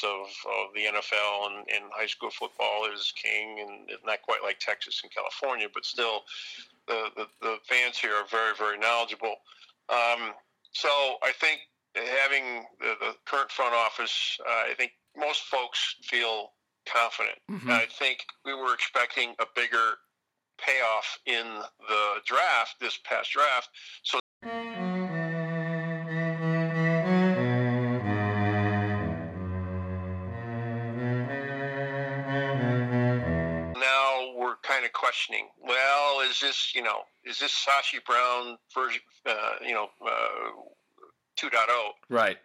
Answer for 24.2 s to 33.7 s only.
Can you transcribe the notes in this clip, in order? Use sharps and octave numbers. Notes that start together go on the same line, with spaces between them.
A#3
F#3
E3
E3
E3
E3
F#3
B2
G#2
E2
F#2
A#2
B2
C#3
C#3
B2
B2
E2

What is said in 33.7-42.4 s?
now we're kind of questioning, well, is this, you know, is this Sashi Brown version, uh, you know, uh, 2.0? Right.